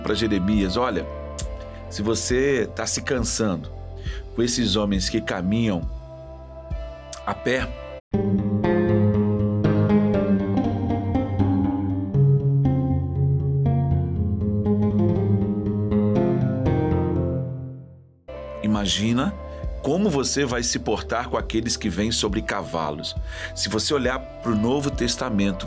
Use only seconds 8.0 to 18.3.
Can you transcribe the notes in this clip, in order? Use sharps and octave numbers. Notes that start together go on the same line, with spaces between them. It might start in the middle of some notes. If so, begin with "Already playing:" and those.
G#2 G3
G#2
G#2 F3
G#2
G#2
G#2
G#2 D#3
G#2 G#3
G2 G3
G2
C4
G2 A#3
G2 A#3
G2 C4
G2 C#4
G2
G2
C#3
C#3
F2 C4
F2
C#3
C#3
F2 A#3
F2
G#2
G#2
G#2 G#3
G#3
G#2
F3
F3
G#2 G3
G#2
G#2
G#2
C3 F3
C3
F2 D#3
F2
C3